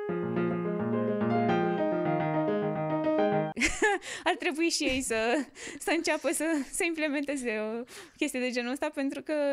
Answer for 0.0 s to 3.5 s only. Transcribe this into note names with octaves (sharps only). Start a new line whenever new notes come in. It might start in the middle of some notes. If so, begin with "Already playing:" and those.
Already playing: G#4
F3
A#2
F3
F3
G#3
A#2
G#3 C5
G#3
A#2
G#3 F5
F3 G5
G#3
D#4
F3
D#3 F5
D#3
D#4
G#3
D#3
D#3
D#4
D#4
G#3 G5
D#3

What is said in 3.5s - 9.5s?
ar trebui și ei să, să înceapă să, să implementeze o chestie de genul ăsta, pentru că